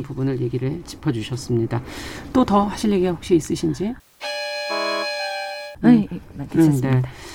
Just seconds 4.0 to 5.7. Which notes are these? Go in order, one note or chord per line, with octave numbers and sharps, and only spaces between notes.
D5 G#5
G#3 E4 C#6
G5